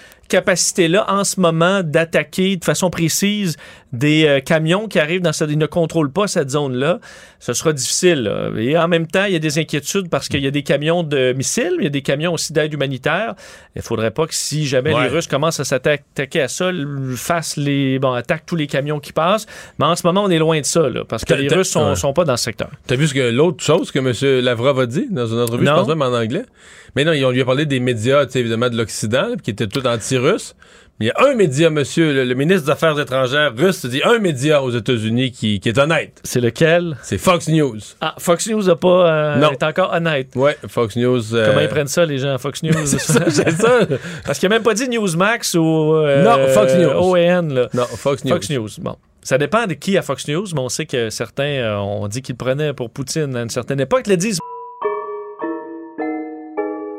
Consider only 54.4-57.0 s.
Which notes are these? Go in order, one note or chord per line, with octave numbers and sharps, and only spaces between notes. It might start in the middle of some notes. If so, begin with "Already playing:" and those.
Already playing: A#4 B5
G#4 D#5 A#5 C#6
E4 A#4 D#5 A#5 C#6
D#4 A#4 D#5 F#5
D#4 G#4 B4 D#5 G#5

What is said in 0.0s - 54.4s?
capacité-là en ce moment d'attaquer de façon précise des euh, camions qui arrivent dans cette... Ils ne contrôlent pas cette zone-là. Ce sera difficile. Et en même temps, il y a des inquiétudes parce qu'il y a des camions de missiles, mais il y a des camions aussi d'aide humanitaire. Il faudrait pas que si jamais les Russes commencent à s'attaquer à ça, fassent les... Bon, attaquent tous les camions qui passent. Mais en ce moment, on est loin de ça, là, parce que les Russes sont, sont pas dans ce secteur. T'as vu ce que l'autre chose que M. Lavrov a dit dans une entrevue, je pense même en anglais? Mais non, on lui a parlé des médias, évidemment, de l'Occident, qui étaient tous anti-russes. Il y a un média, monsieur, le, ministre des Affaires étrangères russe, dit un média aux États-Unis qui, est honnête. C'est lequel? C'est Fox News. Ah, Fox News n'a pas, euh, non. est encore honnête. Ouais, Fox News. Euh, Comment ils prennent ça, les gens, Fox News? c'est ça, Parce qu'il n'a même pas dit Newsmax ou. Euh, non, Fox News. OAN, là. Non, Fox News. Fox News, bon. Ça dépend de qui à Fox News, mais on sait que certains ont dit qu'ils prenaient pour Poutine à une certaine époque. Ils le disent